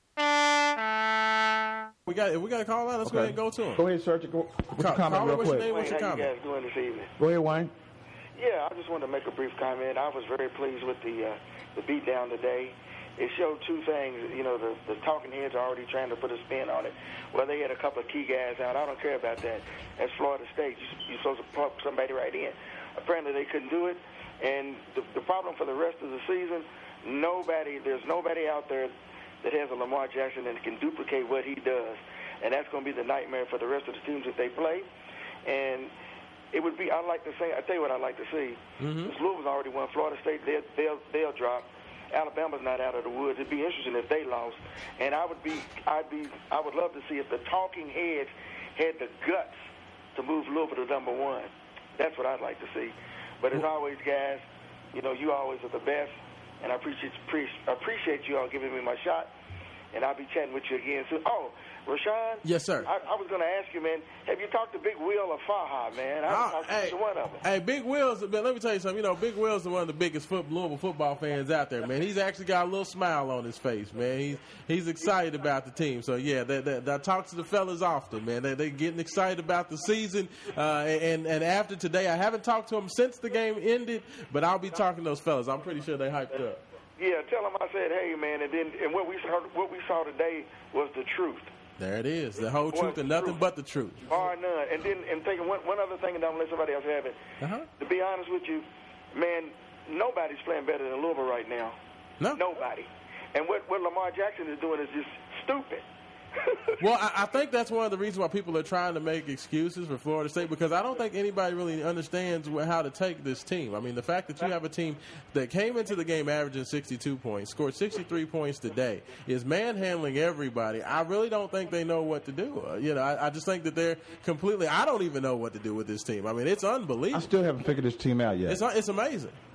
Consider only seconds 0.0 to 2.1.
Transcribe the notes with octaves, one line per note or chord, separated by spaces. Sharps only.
D4
A3